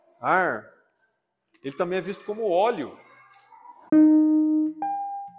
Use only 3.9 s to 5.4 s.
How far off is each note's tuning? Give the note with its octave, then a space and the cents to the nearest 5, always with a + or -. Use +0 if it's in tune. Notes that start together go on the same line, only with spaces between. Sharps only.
D#4 -15
G5 +35